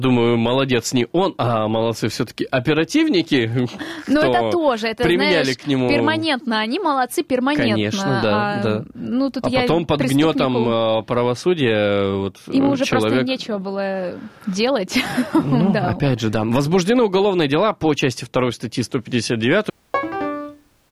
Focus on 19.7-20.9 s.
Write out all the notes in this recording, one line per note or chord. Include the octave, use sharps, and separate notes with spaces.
C#5
E4
G4
D4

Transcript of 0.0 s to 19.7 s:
думаю, молодец не он, а молодцы все-таки оперативники. Ну, это тоже, это, применяли знаешь, к нему... перманентно. Они молодцы перманентно. Конечно, да, а, да. Ну, тут А я потом под гнетом э, правосудия вот, Ему уже просто человек... нечего было делать. Ну, Да. опять же, да. Возбуждены уголовные дела по части 2 статьи 159